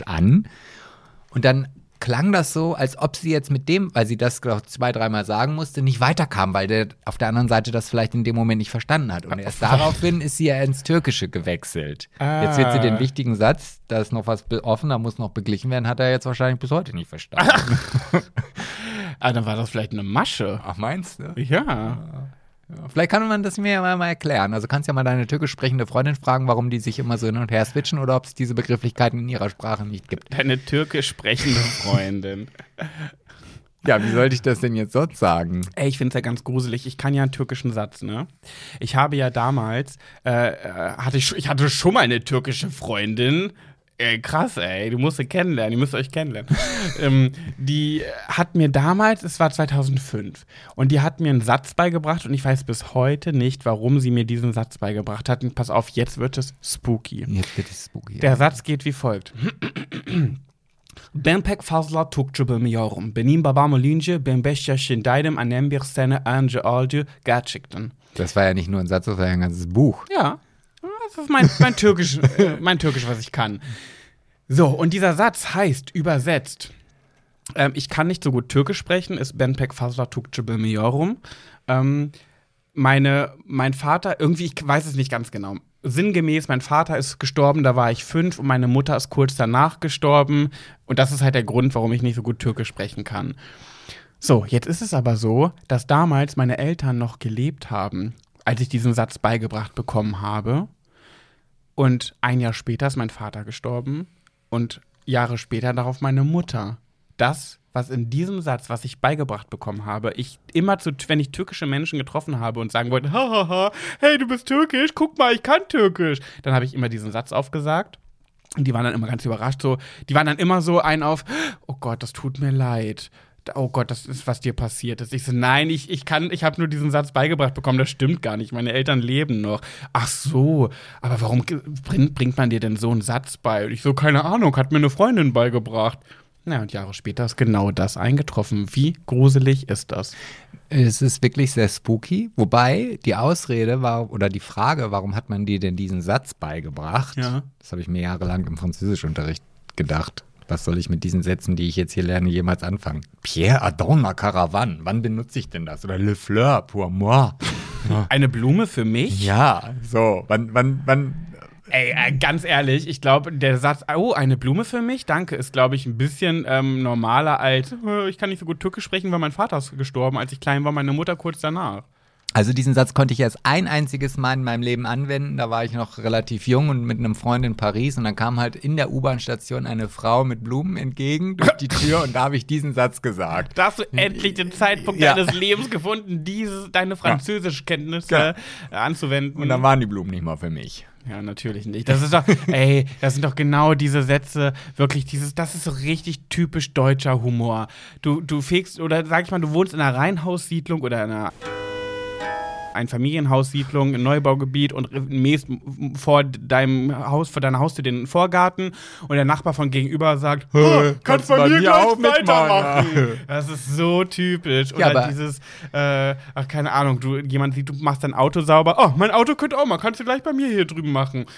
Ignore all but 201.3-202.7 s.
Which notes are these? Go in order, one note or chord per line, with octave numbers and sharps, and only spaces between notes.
G#2 C4 B4
D#4 E4 A4 G#5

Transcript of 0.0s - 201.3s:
an und dann klang das so, als ob sie jetzt mit dem, weil sie das glaub, ich, zwei, dreimal sagen musste, nicht weiterkam, weil der auf der anderen Seite das vielleicht in dem Moment nicht verstanden hat. Und erst daraufhin ist sie ja ins Türkische gewechselt. Ah. Jetzt wird sie den wichtigen Satz, da ist noch was offen, da muss noch beglichen werden, hat er jetzt wahrscheinlich bis heute nicht verstanden. Ah, dann war das vielleicht eine Masche. Ach, meinst du? Ja. Vielleicht kann man das mir ja mal, erklären. Also kannst ja mal deine türkisch sprechende Freundin fragen, warum die sich immer so hin und her switchen oder ob es diese Begrifflichkeiten in ihrer Sprache nicht gibt. Deine türkisch sprechende Freundin. Ja, wie sollte ich das denn jetzt sonst sagen? Ey, ich finde es ja ganz gruselig. Ich kann ja einen türkischen Satz, ne? Ich habe ja damals, äh, äh, hatte ich, ich hatte schon mal eine türkische Freundin. Äh, krass, ey, du musst sie kennenlernen, ihr müsst euch kennenlernen. ähm, die hat mir damals, es war 2005, und die hat mir einen Satz beigebracht und ich weiß bis heute nicht, warum sie mir diesen Satz beigebracht hat. Und pass auf, jetzt wird es spooky. Jetzt wird es spooky. Der Satz geht wie folgt. Ben pek fazla Türkçe bilmiyorum. Benim babam olunca ben 5 yaşındaydım. Annem bir sene önce öldü. Gerçekten. Das war ja nicht nur ein Satz, das war ja ein ganzes Buch. Ja, das ist mein, mein, Türkisch, äh, mein Türkisch, was ich kann. So, und dieser Satz heißt übersetzt, ähm, ich kann nicht so gut Türkisch sprechen, ist Ben pek fazla Türkçe bilmiyorum. Ähm, meine, mein Vater, irgendwie, ich weiß es nicht ganz genau. Sinngemäß, mein Vater ist gestorben, da war ich fünf und meine Mutter ist kurz danach gestorben. Und das ist halt der Grund, warum ich nicht so gut Türkisch sprechen kann. So, jetzt ist es aber so, dass damals meine Eltern noch gelebt haben, als ich diesen Satz beigebracht bekommen habe. Und ein Jahr später ist mein Vater gestorben und Jahre später darauf meine Mutter. Das, was in diesem Satz, was ich beigebracht bekommen habe, ich immer zu, wenn ich türkische Menschen getroffen habe und sagen wollte, hahaha, hey, du bist türkisch, guck mal, ich kann türkisch, dann habe ich immer diesen Satz aufgesagt. Und die waren dann immer ganz überrascht, so, die waren dann immer so ein auf, oh Gott, das tut mir leid. Oh Gott, das ist, was dir passiert ist. Ich so, nein, ich, ich kann, ich habe nur diesen Satz beigebracht bekommen, das stimmt gar nicht. Meine Eltern leben noch. Ach so, aber warum bringt, bringt man dir denn so einen Satz bei? Und ich so, keine Ahnung, hat mir eine Freundin beigebracht. Na, und Jahre später ist genau das eingetroffen. Wie gruselig ist das? Es ist wirklich sehr spooky. Wobei die Ausrede war, oder die Frage, warum hat man dir denn diesen Satz beigebracht? Ja. Das habe ich mir jahrelang im Französischunterricht gedacht. Was soll ich mit diesen Sätzen, die ich jetzt hier lerne, jemals anfangen? Pierre Adon ma Caravan. Wann benutze ich denn das? Oder Le Fleur pour moi. Eine Blume für mich? Ja, so. Wann, wann, wann. Ey, äh, ganz ehrlich, ich glaube, der Satz, oh, eine Blume für mich, danke, ist, glaube ich, ein bisschen ähm, normaler als, äh, ich kann nicht so gut Türkisch sprechen, weil mein Vater ist gestorben, als ich klein war, meine Mutter kurz danach. Also diesen Satz konnte ich erst ein einziges Mal in meinem Leben anwenden. Da war ich noch relativ jung und mit einem Freund in Paris und dann kam halt in der U-Bahn-Station eine Frau mit Blumen entgegen durch die Tür und da habe ich diesen Satz gesagt. Da hast du endlich den Zeitpunkt Ja. deines Lebens gefunden, dieses, deine Französischkenntnisse Ja. anzuwenden. Und dann waren die Blumen nicht mal für mich. Ja, natürlich nicht. Das ist doch, ey, das sind doch genau diese Sätze, wirklich dieses, das ist so richtig typisch deutscher Humor. Du, du fegst, oder sag ich mal, du wohnst in einer Reihenhaussiedlung oder in einer